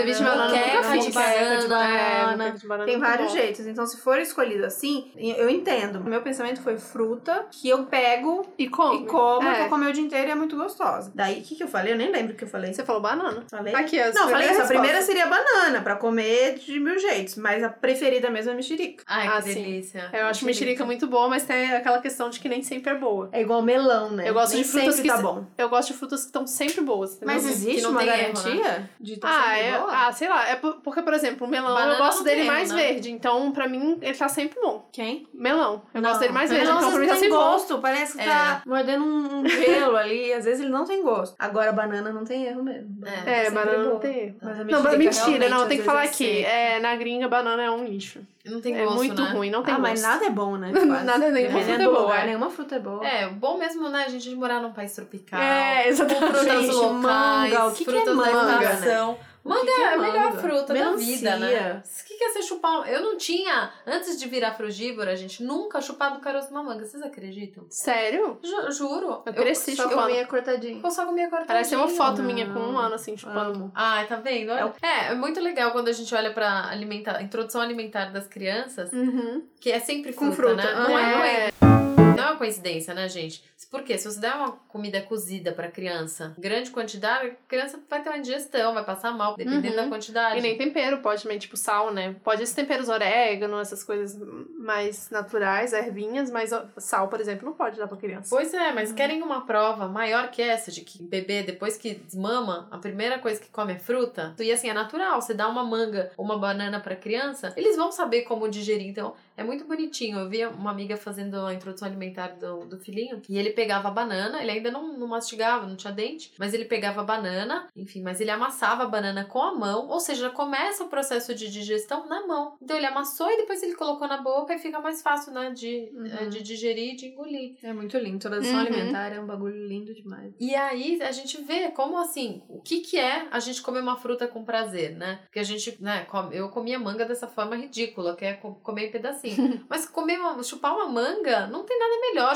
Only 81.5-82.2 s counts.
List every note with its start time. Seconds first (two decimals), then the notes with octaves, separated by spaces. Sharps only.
81.62 A2 C#4
81.97 E3 A3